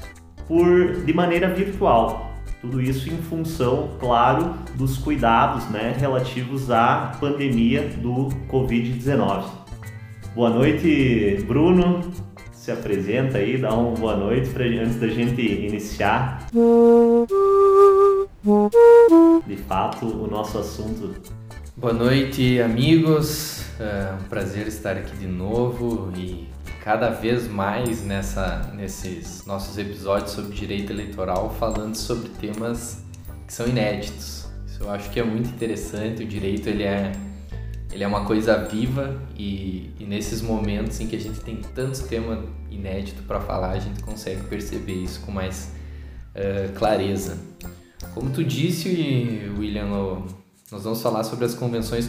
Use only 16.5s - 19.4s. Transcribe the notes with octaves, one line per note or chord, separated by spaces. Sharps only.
A#3
G4
G#3
A#4
E4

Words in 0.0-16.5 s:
por de maneira virtual. Tudo isso em função, claro, dos cuidados né, relativos à pandemia do Covid-19. Boa noite, Bruno. Se apresenta aí, dá uma boa noite pra, antes da gente iniciar